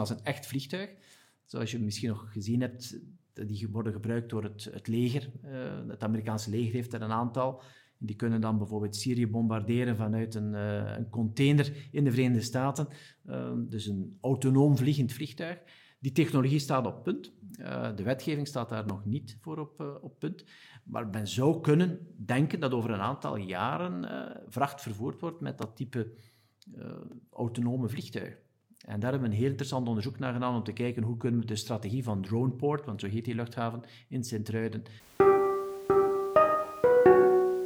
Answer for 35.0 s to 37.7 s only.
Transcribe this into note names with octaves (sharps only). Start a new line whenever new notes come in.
G4
G4
D#5
B4
F#4